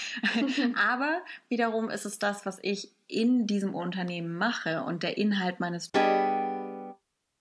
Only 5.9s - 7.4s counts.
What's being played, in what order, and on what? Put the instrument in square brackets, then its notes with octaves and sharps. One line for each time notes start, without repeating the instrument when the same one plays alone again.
[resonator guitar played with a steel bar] G3 B3 D4 G4 G#4 D#5